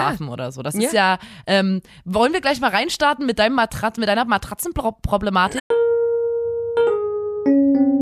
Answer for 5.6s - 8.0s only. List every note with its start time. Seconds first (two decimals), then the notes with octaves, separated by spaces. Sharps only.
5.70 A#4
6.77 A#4
6.87 G#4
7.46 C#4
7.75 C4